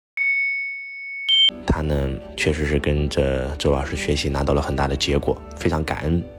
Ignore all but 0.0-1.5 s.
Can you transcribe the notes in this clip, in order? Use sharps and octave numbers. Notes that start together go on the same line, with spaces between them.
C#7
G7